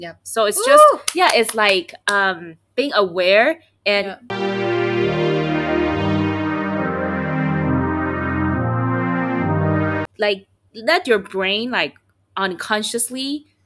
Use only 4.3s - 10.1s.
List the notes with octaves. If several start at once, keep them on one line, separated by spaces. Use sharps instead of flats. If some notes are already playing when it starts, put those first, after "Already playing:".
Already playing: A#2 G3 G4
F4
D#2 D#3 G3
D#4
G2 D#3 G3
F2 D#3 G3 C4
F2 C3 G3 D#4
A#2 F3 C4
C4
G2 D#3 G3 D#4